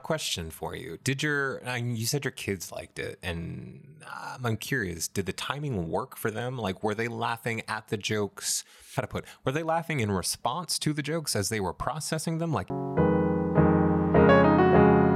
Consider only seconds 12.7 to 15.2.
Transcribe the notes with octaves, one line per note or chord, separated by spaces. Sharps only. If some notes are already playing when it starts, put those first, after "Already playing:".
Already playing: C#3 F#3
F2 D#3 G#3 B4
F2 D#3 G#3
F2 C#3 G#3 A#4
C#5
D#4
F#4
F2 C#3 G#3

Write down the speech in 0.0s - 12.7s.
question for you: Did your I mean, you said your kids liked it, and um, I'm curious. Did the timing work for them? Like, were they laughing at the jokes? How to put? Were they laughing in response to the jokes as they were processing them, like